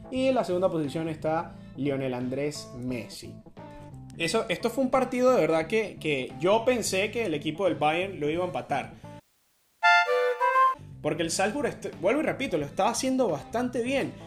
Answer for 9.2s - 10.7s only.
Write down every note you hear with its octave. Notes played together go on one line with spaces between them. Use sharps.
F5 A5
B4 D5
C5 B5
C6